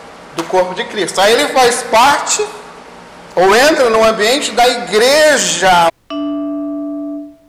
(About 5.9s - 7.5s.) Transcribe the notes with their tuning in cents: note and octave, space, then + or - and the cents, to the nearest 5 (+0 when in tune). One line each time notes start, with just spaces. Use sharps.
D4 -10 E5 +0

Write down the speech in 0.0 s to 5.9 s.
do corpo de Cristo. Aí ele faz parte ou entra no ambiente da igreja